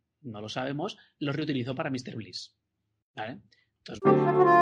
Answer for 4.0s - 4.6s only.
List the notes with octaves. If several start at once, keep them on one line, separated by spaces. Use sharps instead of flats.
D3 F#3 A3 C4 G4
F4
F#4
F4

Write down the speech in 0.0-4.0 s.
no lo sabemos, lo reutilizó para Mr. Bliss. Entonces,